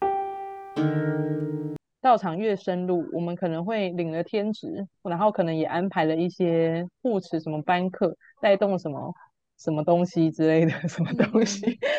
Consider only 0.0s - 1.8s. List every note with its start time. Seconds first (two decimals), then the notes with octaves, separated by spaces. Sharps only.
0.02 G4
0.76 D3 D#3 A#4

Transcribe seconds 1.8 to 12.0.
道场越深入，我们可能会领了天职，然后可能也安排了一些护持什么班课，带动什么什么东西之类的，什么东西、 嗯、